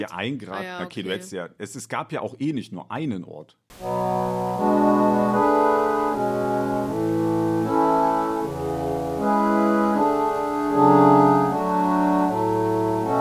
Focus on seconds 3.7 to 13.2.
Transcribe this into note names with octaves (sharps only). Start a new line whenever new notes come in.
B2 F#3 B3
B2 G#3 B3 D4 F#4
D3 A3 D4 G#4 B4
B2 G#3 C#4
A2 E3 A3
E3 A3 C#4 E4 A4
E2 C#3 E3
G#3 C#4 E4 G#4 B4
D3 A3 D4 G#4
C#3 F#3 A3 D4 G#4
F#3 A3 D4 F#4
A2 F#3 A3
B2 A3 C#4 F#4 A4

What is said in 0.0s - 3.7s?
dir ein Grad, Ah ja, okay, du okay. hättest ja, es, es gab ja auch eh nicht nur einen Ort.